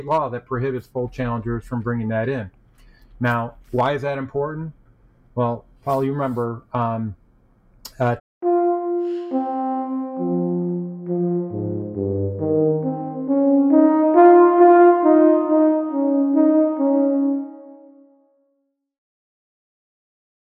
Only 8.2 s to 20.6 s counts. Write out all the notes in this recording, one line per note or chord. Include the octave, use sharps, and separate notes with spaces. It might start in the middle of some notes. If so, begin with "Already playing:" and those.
F4
C4
F3
F3
G#2
G2
D#3
C4
C#4
D#4
F4
F4
D#4
D#4
C#4
D#4
C#4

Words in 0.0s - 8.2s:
law that prohibits poll challengers from bringing that in. Now, why is that important? Well, Paul, you remember um, at